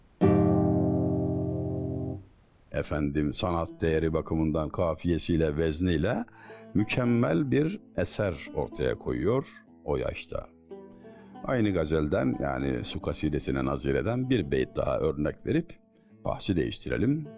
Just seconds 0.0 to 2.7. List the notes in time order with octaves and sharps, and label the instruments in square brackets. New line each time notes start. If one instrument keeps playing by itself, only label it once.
[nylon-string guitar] F2 G#2 C3 G4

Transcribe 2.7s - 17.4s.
efendim sanat değeri bakımından kafiyesiyle vezniyle mükemmel bir eser ortaya koyuyor o yaşta. Aynı gazelden yani su kasidesine nazireden bir beyt daha örnek verip bahsi değiştirelim.